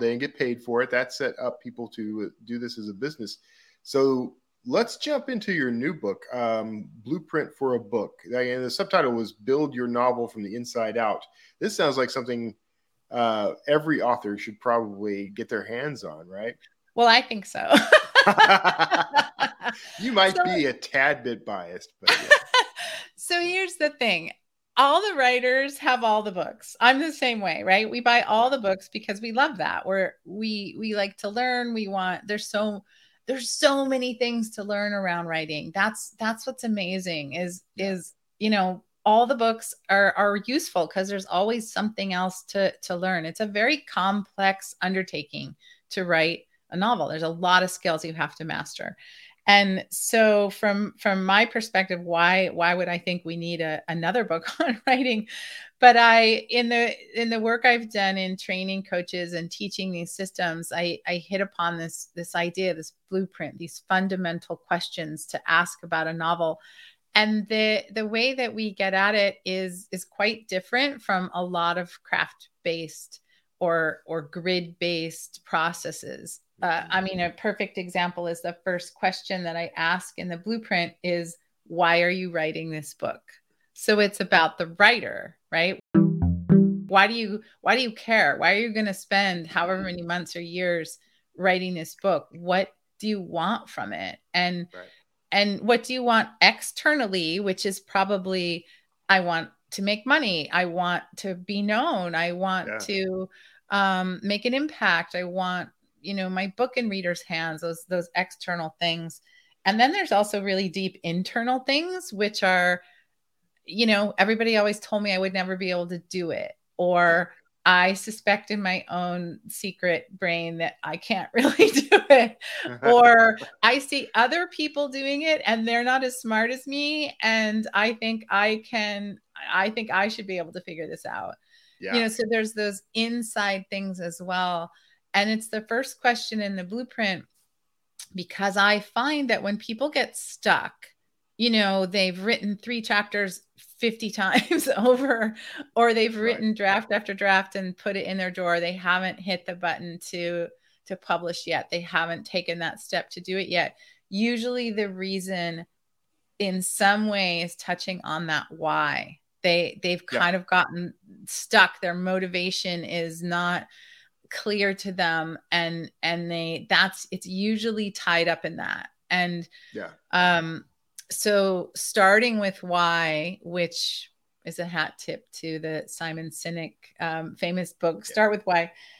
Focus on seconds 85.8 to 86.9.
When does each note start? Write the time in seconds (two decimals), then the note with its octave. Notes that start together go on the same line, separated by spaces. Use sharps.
85.95 E3 G3
86.22 F2
86.50 E3 G3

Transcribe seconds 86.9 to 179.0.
Why do you why do you care? Why are you going to spend however many months or years writing this book? What do you want from it? And right. And what do you want externally, which is probably I want to make money. I want to be known. I want yeah. to um, make an impact. I want you know my book in readers hands those those external things and then there's also really deep internal things which are you know everybody always told me i would never be able to do it or i suspect in my own secret brain that i can't really do it. Or i see other people doing it and they're not as smart as me and i think i can i think i should be able to figure this out. Yeah. you know so there's those inside things as well. And it's the first question in the blueprint because I find that when people get stuck, you know, they've written three chapters 50 times over, or they've written right. draft after draft and put it in their drawer. They haven't hit the button to to publish yet. They haven't taken that step to do it yet. Usually the reason in some way is touching on that why. They they've yeah. kind of gotten stuck. Their motivation is not clear to them and and they that's it's usually tied up in that and yeah um so starting with why which is a hat tip to the simon sinek um, famous book start with why